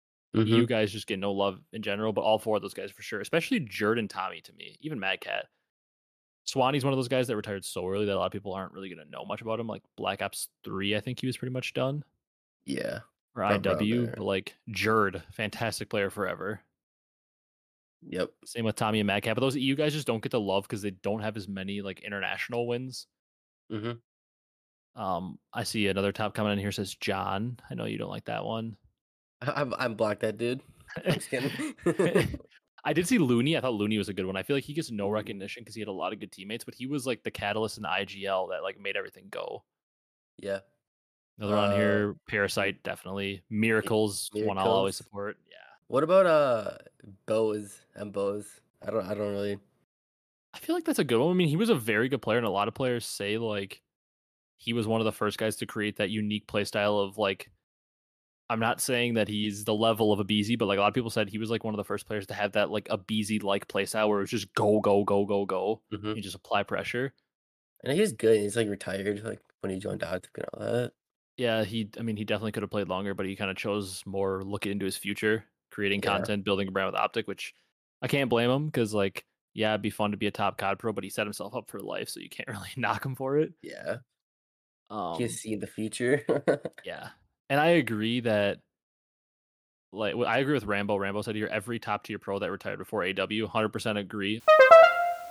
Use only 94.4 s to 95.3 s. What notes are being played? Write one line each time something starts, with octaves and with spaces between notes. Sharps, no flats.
D#5
C5
E5
F5